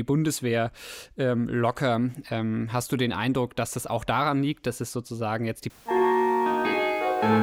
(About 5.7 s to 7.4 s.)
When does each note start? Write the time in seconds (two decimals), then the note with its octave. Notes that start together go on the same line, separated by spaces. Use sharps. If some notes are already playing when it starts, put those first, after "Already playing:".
5.89 A#3 F#4 A5
6.46 D#4
6.65 D#4 G#4
7.01 F#4 A#4 C5
7.22 A2 A4 G#5